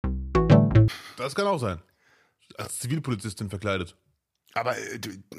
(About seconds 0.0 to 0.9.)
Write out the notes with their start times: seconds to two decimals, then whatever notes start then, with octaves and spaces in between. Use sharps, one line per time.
0.04 C2
0.35 A1 E3 F#4
0.49 A2 D3 E3 G3 A3
0.71 A1 A2